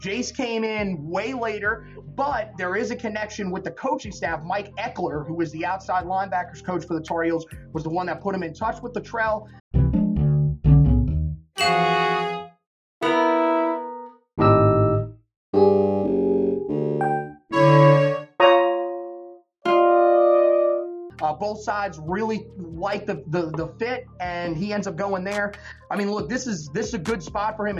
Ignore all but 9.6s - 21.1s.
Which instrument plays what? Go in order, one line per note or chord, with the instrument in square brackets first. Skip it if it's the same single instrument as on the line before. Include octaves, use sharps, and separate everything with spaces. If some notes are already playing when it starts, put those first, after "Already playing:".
[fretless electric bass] C#2 C3 E3
F3 G#3 D4
D2
B1 D3 F#3 C#4
B1 A2 C#3 B3
D#2
[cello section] F2 E3 F3 [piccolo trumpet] F#4 [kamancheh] G#4 [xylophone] F5 E7 F#7
[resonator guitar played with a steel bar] B3 A#4 [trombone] E4
[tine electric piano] G#1 A2 D#4 G4 D#5 E6
[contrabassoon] G2 [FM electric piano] G4 G#4
[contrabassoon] F#1
D2
[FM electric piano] G5
[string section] D3 [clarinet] E4 [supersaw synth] C#5
[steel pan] F4 C#5 A#5 D#6
[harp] F4 [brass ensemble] D5 D#5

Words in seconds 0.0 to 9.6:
Jace came in way later, but there is a connection with the coaching staff. Mike Ekeler, who was the outside linebackers coach for the Tar Heels, was the one that put him in touch with Littrell.